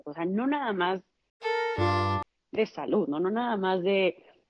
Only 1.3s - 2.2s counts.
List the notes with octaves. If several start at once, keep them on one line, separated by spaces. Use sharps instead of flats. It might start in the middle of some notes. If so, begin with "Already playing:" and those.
A4 A#4
G2 D4 F4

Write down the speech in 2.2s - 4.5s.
de salud, ¿no? No nada más de